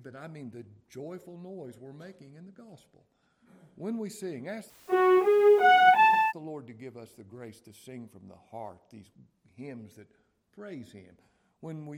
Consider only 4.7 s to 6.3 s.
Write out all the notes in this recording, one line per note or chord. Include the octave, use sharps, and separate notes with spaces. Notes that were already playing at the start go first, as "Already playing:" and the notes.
F#4
G#4
F#5
A5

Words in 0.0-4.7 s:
but I mean the joyful noise we're making in the gospel. When we sing, ask